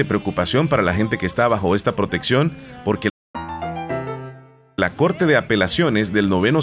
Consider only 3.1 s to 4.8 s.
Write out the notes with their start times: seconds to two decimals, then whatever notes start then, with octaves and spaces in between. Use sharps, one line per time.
3.35 E2 A#5
3.49 A5
3.62 E3 F5
3.76 G5
3.89 C3 E5
4.07 A4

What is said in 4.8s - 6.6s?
la Corte de Apelaciones del Noveno